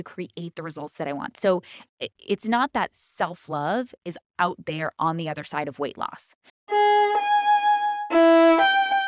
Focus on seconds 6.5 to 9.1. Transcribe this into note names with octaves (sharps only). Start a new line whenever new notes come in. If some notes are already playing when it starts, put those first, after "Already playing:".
G#4
G#5
E4
G5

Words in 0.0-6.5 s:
create the results that I want. So it's not that self love is out there on the other side of weight loss.